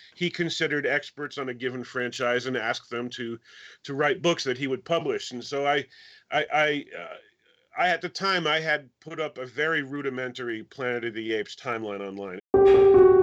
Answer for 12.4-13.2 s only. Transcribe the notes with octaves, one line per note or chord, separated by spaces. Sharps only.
G4
G4
F#4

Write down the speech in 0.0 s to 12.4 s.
he considered experts on a given franchise and ask them to to write books that he would publish. And so I I I, uh, I at the time I had put up a very rudimentary Planet of the Apes timeline online.